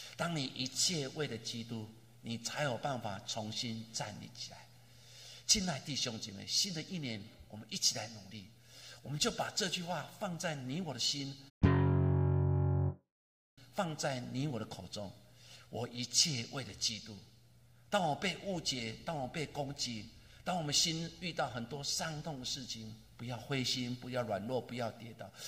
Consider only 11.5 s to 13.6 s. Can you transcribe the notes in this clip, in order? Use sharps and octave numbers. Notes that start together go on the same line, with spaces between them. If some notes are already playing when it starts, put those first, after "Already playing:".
F#2 C#3 F#3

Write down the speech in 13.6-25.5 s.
放在你我的口中。我一切为了基督。当我被误解，当我被攻击，当我们心遇到很多伤痛的事情，不要灰心，不要软弱，不要跌倒，